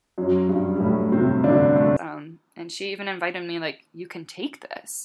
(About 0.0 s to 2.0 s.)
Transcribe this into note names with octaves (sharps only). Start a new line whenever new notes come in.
F#2 F#3
G2 G3
G3
A2 A3
C3 C4
D3 D4
A3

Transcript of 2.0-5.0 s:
Um, and she even invited me like you can take this.